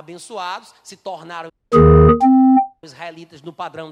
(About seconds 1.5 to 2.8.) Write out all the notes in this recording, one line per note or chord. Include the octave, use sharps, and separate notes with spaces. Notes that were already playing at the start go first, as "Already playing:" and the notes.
D#2 D#3 G#4
C4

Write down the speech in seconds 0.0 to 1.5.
abençoados, se tornaram